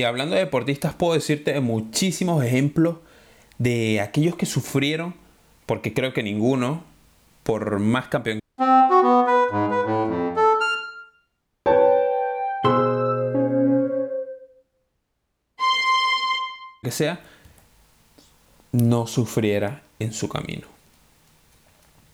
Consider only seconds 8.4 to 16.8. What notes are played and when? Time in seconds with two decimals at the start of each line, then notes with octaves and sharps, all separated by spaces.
8.60 C4
8.90 F#4
9.02 B3
9.27 B4
9.51 G#2
9.71 B4
9.85 A2
10.07 F2
10.36 A4
10.61 F6
11.66 B4 C#5 G5 A5
12.64 B2 G#4 C5 C6 E6
13.34 C#4
15.60 C6